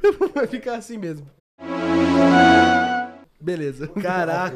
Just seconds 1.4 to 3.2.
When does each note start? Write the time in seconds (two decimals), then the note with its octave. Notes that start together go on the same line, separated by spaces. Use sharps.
1.58 F2 C#4 E4
2.30 B3 F#5